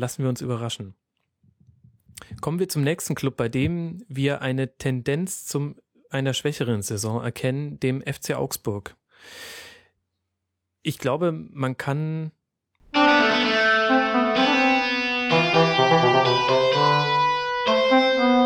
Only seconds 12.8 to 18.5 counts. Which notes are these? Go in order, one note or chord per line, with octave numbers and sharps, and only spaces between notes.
C4 D4
B3
A3
B3
A3
C4
B3
B3 C4
D4
C4
E3 F4
E3 G4
C3
E3
B2
C3
B2 B4
C3 C5
D3 B4
A3 C5
C4
B3